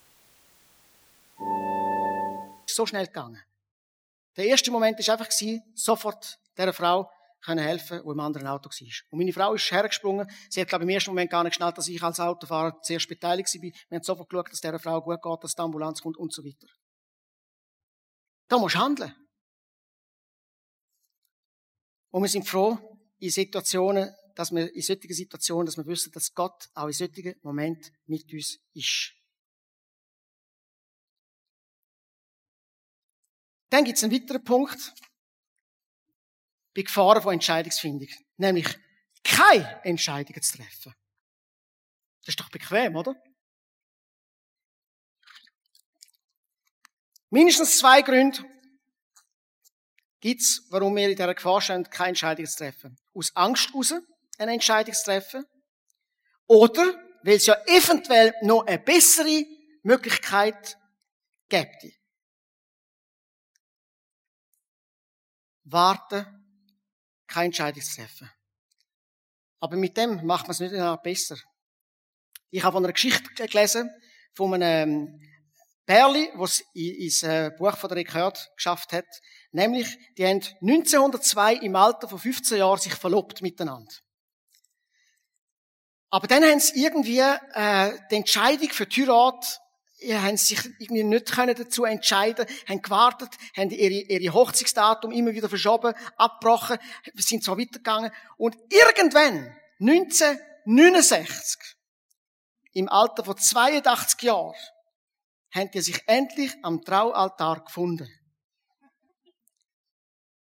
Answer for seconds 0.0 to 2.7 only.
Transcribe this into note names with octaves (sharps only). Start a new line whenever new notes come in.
D2 G2 A#2 C#3 A5